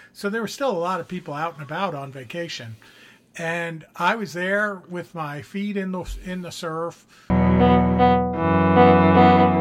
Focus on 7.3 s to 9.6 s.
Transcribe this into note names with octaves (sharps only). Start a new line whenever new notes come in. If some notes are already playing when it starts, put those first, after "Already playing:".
Already playing: E2 B2 F#3
B3
B3
F#2 E3
B3
B3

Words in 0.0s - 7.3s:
So there were still a lot of people out and about on vacation, and I was there with my feet in the in the surf,